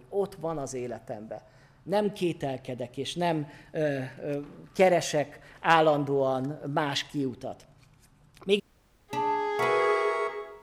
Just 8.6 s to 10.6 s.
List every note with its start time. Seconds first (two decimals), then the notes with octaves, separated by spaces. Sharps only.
9.13 D4 G#4
9.59 F#4 A#4 B4 E5 C#6